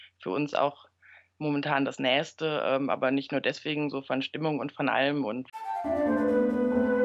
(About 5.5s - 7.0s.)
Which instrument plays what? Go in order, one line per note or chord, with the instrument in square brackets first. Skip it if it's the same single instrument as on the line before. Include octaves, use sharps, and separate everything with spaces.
[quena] A5
G5
F5
[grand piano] D4 F4 [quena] E5
[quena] D5
[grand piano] A3 [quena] C5
[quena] B4
[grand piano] B3 [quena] B4
[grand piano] B3 [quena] B4
[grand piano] A3 C4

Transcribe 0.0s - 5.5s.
für uns auch momentan das Nächste, ähm, aber nicht nur deswegen, so von Stimmung und von allem und